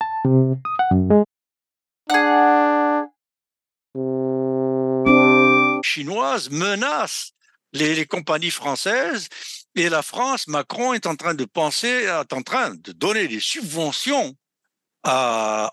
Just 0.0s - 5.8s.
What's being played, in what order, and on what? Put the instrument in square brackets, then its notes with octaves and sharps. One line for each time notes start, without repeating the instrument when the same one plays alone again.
[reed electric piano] A5
C3
D#6
F#5
F#2
G#3
[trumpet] D4 [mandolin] G#4 F#5
[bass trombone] C3
[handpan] C4 D4 G4 [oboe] D6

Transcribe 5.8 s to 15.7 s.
chinoises menacent les, les, compagnies françaises et la France, Macron est en train de penser, est en train de donner des subventions à